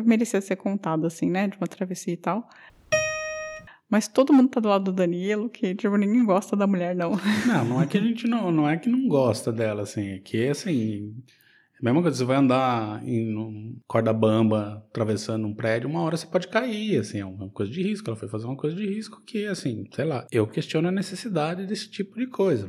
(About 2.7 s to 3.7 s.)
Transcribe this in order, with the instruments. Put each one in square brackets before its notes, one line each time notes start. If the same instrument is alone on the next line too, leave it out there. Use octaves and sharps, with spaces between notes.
[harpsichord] D#5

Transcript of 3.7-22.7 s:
Mas todo mundo tá do lado do Danilo, que, tipo, ninguém gosta da mulher, não. Não, não é que a gente não, não é que não gosta dela, assim, é que assim, é mesma coisa, você vai andar em um corda bamba, atravessando um prédio, uma hora você pode cair, assim, é uma coisa de risco, ela foi fazer uma coisa de risco que, assim, sei lá, eu questiono a necessidade desse tipo de coisa,